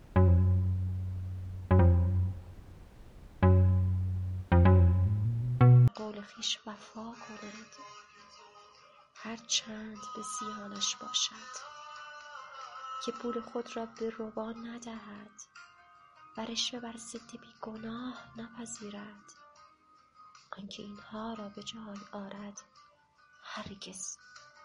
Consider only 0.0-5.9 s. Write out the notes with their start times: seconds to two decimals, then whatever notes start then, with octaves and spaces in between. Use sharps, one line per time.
0.16 F#2
0.27 F2
0.39 F#2
1.71 F#2
1.79 F2
2.06 F#2
3.43 F#2
4.52 F2
4.65 F#2
4.79 F2
4.92 F#2
5.06 G#2
5.25 A#2
5.42 B2
5.61 B2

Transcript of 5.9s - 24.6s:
قول خویش وفا کند هر چند به زیانش باشد که پول خود را به ربا ندهد و رشوه بر ضد بیگناه نپذیرد. آنکه اینها را به جای آرد هرگز.